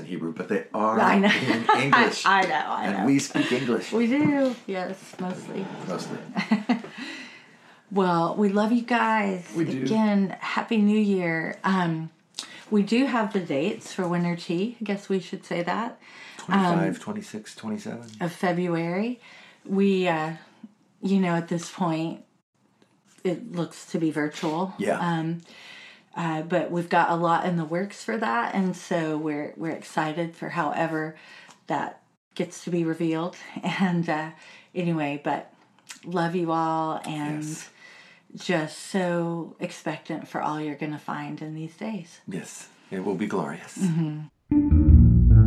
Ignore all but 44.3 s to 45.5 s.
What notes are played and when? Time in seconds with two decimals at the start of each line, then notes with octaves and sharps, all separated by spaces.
44.51 D4
44.71 D#2
44.88 A#1
45.30 A2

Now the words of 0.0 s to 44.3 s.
in Hebrew, but they are I know. in English. I know, I and know. we speak English we do yes mostly mostly. Well, we love you guys. We do. Again, happy new year. Um, we do have the dates for winter tea. I guess we should say that 25, 26, 27. of February. We, uh, you know, at this point, it looks to be virtual. Yeah. Um, uh, but we've got a lot in the works for that, and so we're we're excited for however that gets to be revealed. And uh, anyway, but love you all, and Yes. just so expectant for all you're going to find in these days. Yes, it will be glorious. Mm-hmm.